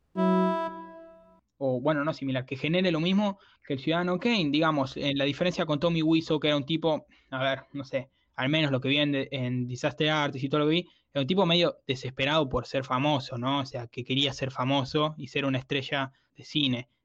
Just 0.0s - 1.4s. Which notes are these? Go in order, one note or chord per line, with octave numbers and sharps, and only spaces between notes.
F#3 E4